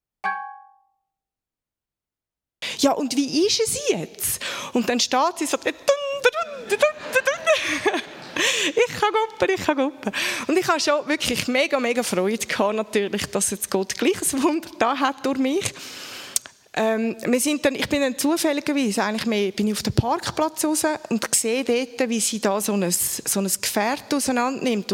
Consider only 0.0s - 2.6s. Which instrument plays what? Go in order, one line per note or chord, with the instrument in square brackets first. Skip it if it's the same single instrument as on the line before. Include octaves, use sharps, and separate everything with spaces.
[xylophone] G5 G#5 C#6 G6 G#6